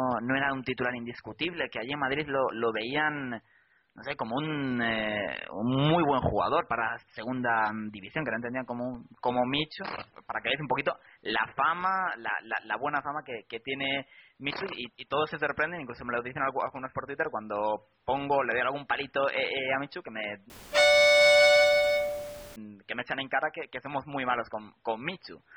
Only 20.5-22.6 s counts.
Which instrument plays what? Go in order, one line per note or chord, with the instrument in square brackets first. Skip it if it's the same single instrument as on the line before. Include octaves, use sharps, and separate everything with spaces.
[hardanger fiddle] D5 F#5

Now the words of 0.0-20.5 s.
no era un titular indiscutible, que allí en Madrid lo, lo veían, no sé, como un, eh, un muy buen jugador para segunda división, que lo entendían como, un- como Michu, para que veáis un poquito la fama, la, la, la buena fama que, que tiene y, y todos se sorprenden, incluso me lo dicen algu- algunos por Twitter cuando pongo, le doy algún palito eh, eh, a Michu que me,